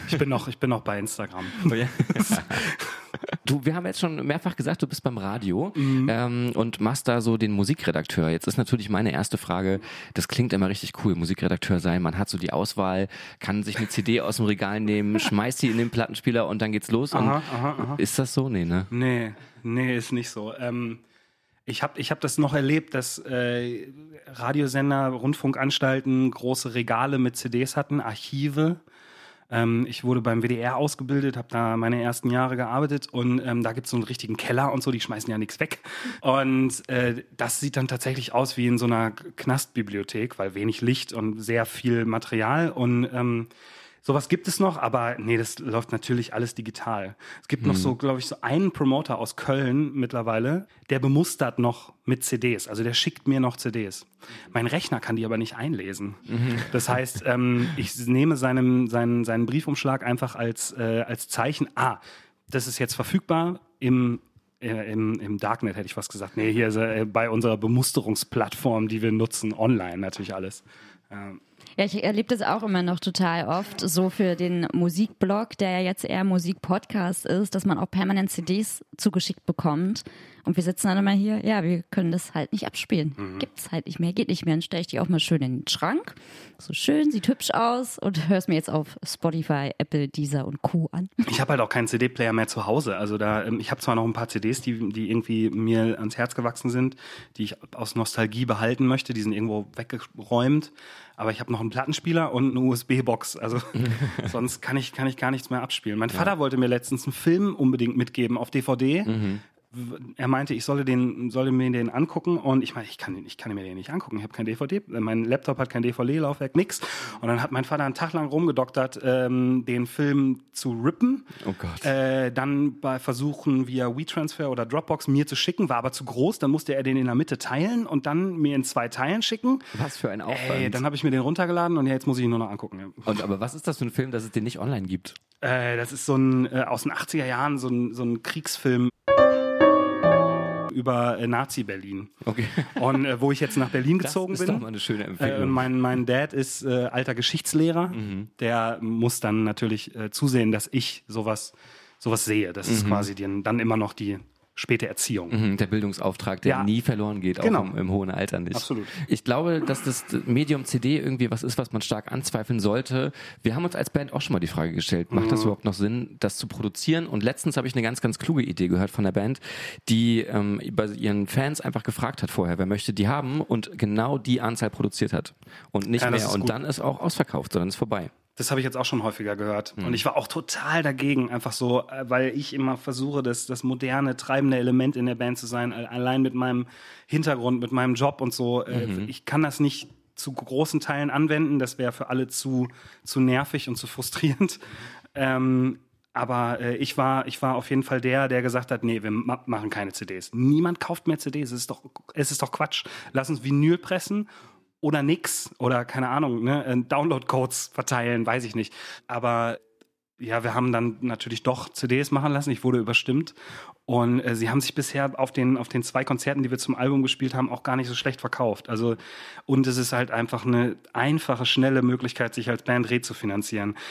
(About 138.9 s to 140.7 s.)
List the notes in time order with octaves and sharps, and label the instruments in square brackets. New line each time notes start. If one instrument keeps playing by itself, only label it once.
[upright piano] C#5
C4 D5
D#4 C#5
E3 D5
C#5